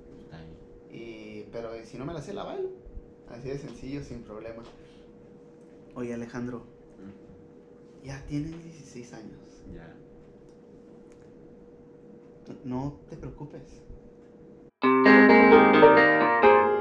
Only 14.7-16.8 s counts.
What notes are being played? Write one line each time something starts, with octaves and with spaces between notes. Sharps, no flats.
C3
G#3 C4
C4
G#3 A#3
C4
D#3 G4 A#4
D#3
A#4 D5
A#3
A#2
A#2 G#4 C5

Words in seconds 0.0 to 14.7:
Está ahí. Y, pero si no me la sé, la bailo. Así de sencillo, sin problema. Oye, Alejandro, ya tienes 16 años. Ya. No te preocupes.